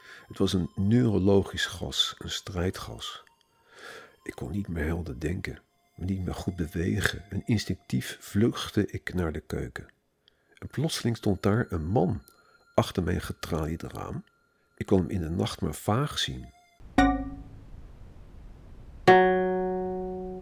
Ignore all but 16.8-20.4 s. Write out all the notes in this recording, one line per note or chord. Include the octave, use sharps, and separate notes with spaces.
G#1 C4 C#4 F#5 D6 A#6
F#3